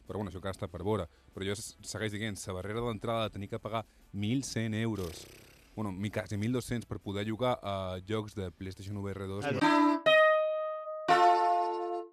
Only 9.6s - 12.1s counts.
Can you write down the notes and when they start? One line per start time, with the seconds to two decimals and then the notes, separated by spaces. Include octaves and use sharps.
9.61 D4 E4
10.06 D#5
11.08 F4 A4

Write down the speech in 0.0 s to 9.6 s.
però bueno, això encara està per veure. Però jo segueix dient, la barrera d'entrada de tenir que pagar 1.100 euros, bueno, mi quasi 1.200 per poder jugar a jocs de PlayStation VR 2, És me